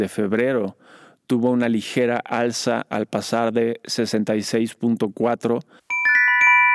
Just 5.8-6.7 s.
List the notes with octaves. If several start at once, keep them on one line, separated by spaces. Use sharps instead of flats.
B5 D7
F#6 A6
B6
B5
D7
B5